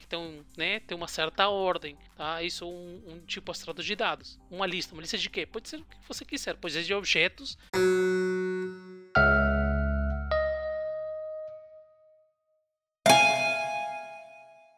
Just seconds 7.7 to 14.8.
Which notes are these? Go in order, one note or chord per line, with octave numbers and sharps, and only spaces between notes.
F#3
C#2 E5 F#5 F6
D#5
E5 F5 G#5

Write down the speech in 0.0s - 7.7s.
Que tem, né? tem uma certa ordem, tá? Isso é um, um, tipo abstrato de dados. Uma lista, uma lista de quê? Pode ser o que você quiser, pode ser de objetos.